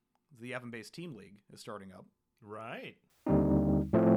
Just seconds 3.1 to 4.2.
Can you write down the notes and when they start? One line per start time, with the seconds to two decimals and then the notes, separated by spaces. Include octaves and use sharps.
3.27 D#2 D3 G3 C4 D#4
3.93 A2 F3 A3 C4